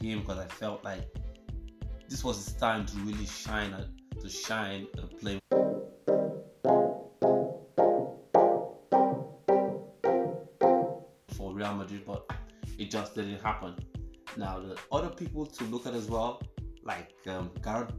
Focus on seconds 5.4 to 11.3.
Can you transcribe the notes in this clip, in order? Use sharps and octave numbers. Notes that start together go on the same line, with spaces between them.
D#3 G3 C4
D#3 G3 C4
C3 F3 G#3
C3 F3 G#3
F3 G#3 D4 G4 A#4
F3 G#3 D4 G4 A#4
G3 C4 G4 A#4
G3 C4 G4 A#4
F3 C4 G4 A#4
F3 C4 G4 A#4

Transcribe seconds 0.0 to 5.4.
him because I felt like this was his time to really shine, to shine playing